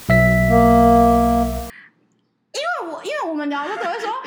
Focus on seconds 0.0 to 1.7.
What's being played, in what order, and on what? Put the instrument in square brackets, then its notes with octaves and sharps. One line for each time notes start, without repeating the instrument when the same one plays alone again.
[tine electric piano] B1 E5 B6
[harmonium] A#3